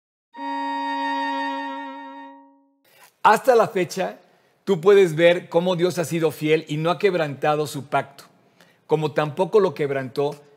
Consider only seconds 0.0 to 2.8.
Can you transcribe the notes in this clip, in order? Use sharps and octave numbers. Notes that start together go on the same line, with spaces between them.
C#4 A#5